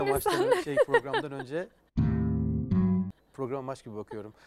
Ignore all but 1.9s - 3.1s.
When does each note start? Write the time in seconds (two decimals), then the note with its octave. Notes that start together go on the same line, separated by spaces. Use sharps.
1.97 D#2 A2 C3
2.71 G2 F#3